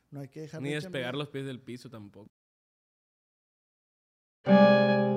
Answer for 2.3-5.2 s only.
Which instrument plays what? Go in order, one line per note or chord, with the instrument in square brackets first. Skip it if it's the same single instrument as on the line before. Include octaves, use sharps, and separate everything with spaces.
[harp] C3 G3 G#3 [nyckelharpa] D5 G#5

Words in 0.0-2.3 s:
no hay que dejar Ni de despegar chambear. los pies del piso tampoco.